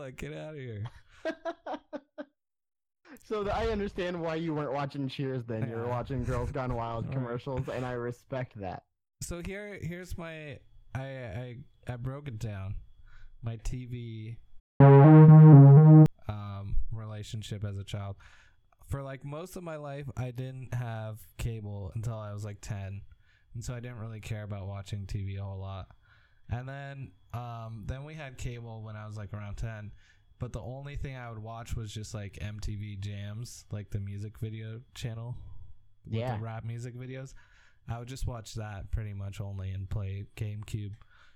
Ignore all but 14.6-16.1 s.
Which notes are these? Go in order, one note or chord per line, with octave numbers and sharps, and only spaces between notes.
C#3
D#3
D#3
C#3
D#3